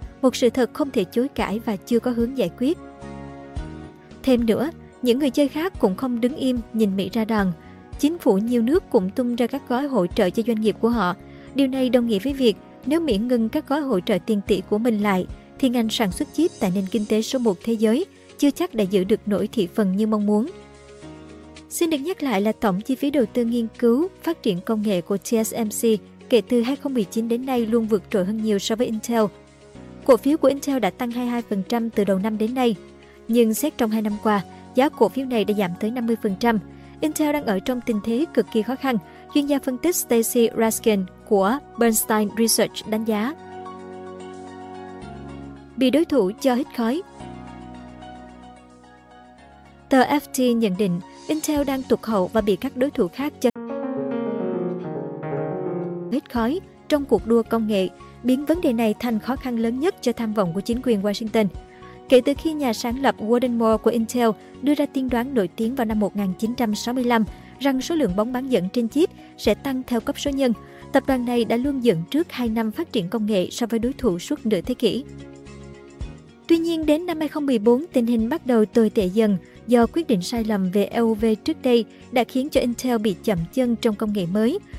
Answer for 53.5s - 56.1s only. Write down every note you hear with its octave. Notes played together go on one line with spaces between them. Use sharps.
A#3
C#4
C4
C#3
A#3
G#3
F#3
F3
D#3
C#3
D#3
C#3
D#3
F#3
F3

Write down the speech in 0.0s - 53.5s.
một sự thật không thể chối cãi và chưa có hướng giải quyết. Thêm nữa, những người chơi khác cũng không đứng im nhìn Mỹ ra đòn. Chính phủ nhiều nước cũng tung ra các gói hỗ trợ cho doanh nghiệp của họ. Điều này đồng nghĩa với việc nếu Mỹ ngừng các gói hỗ trợ tiền tỷ của mình lại, thì ngành sản xuất chip tại nền kinh tế số 1 thế giới chưa chắc đã giữ được nổi thị phần như mong muốn. Xin được nhắc lại là tổng chi phí đầu tư nghiên cứu, phát triển công nghệ của TSMC kể từ 2019 đến nay luôn vượt trội hơn nhiều so với Intel. Cổ phiếu của Intel đã tăng 22% từ đầu năm đến nay. Nhưng xét trong hai năm qua, giá cổ phiếu này đã giảm tới 50%. Intel đang ở trong tình thế cực kỳ khó khăn, chuyên gia phân tích Stacy Raskin của Bernstein Research đánh giá. Bị đối thủ cho hít khói Tờ FT nhận định Intel đang tụt hậu và bị các đối thủ khác cho